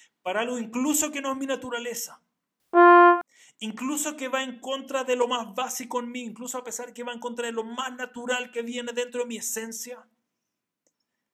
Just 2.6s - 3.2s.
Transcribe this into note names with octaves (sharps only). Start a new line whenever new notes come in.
F4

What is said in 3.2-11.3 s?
Incluso que va en contra de lo más básico en mí, incluso a pesar que va en contra de lo más natural que viene dentro de mi esencia